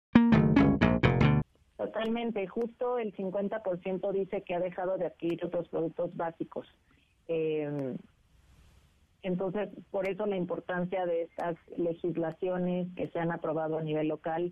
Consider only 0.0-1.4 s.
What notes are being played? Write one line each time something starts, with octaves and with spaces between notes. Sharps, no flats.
A#3
F#1 D#3 A3
G1 C#2 C#4
A#1 G#2
F1 A#2
D2 B2 D3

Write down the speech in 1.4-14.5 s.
Totalmente. Justo el 50% dice que ha dejado de adquirir otros productos básicos. Eh, entonces, por eso la importancia de estas legislaciones que se han aprobado a nivel local